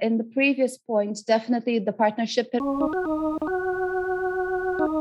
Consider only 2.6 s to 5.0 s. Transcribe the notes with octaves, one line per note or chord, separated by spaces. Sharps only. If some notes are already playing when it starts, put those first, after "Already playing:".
Already playing: C#4
D#4
F#4
D#4
D#4
F#4
D#4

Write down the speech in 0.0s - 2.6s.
in the previous point, definitely the partnership